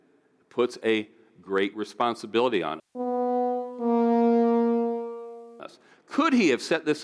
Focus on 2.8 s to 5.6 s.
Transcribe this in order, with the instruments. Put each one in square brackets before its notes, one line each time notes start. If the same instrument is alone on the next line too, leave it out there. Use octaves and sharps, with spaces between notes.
[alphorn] B3
A#3